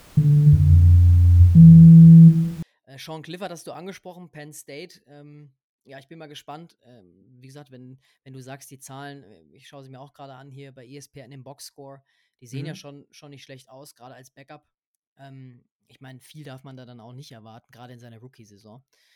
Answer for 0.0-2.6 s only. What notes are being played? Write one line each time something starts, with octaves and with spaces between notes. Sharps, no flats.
D3
F2
E3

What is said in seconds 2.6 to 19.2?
Äh, Sean Clifford hast du angesprochen, Penn State. Ähm, ja, ich bin mal gespannt. Ähm, wie gesagt, wenn, wenn du sagst, die Zahlen, äh, ich schaue sie mir auch gerade an hier bei ESPN im Boxscore, die sehen mhm. ja schon, schon nicht schlecht aus, gerade als Backup. Ähm, ich meine, viel darf man da dann auch nicht erwarten, gerade in seiner Rookie-Saison.